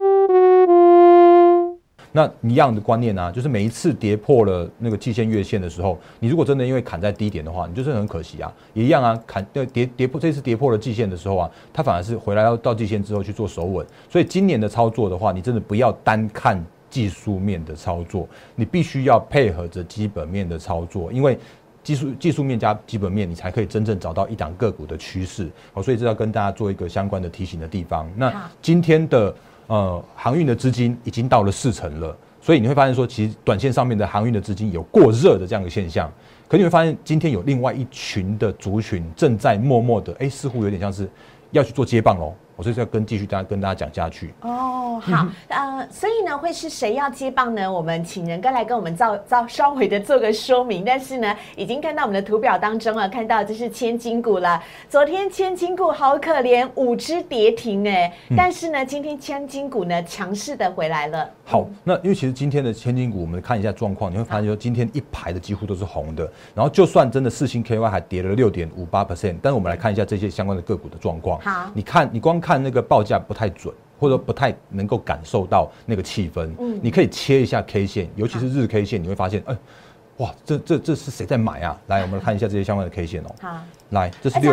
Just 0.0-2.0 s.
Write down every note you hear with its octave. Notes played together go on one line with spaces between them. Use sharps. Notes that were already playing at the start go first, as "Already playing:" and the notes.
Already playing: G4
F#4
F4